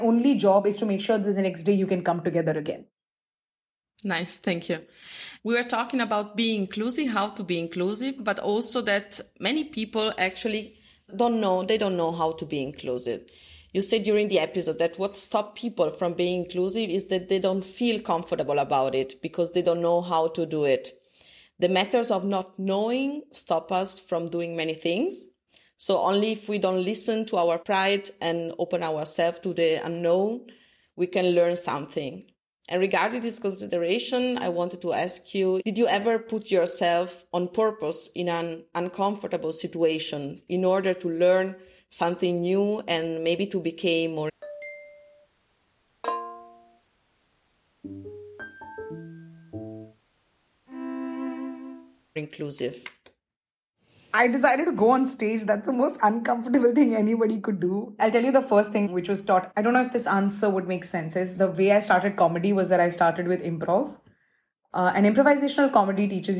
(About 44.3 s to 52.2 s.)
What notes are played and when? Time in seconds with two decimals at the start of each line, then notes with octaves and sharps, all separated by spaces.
44.42 D5
44.62 C7
46.04 A#3 F4
47.84 G2
48.04 G#4
48.40 G6
48.61 A5
48.78 A4
48.90 E3
49.53 A2
50.70 C4 E4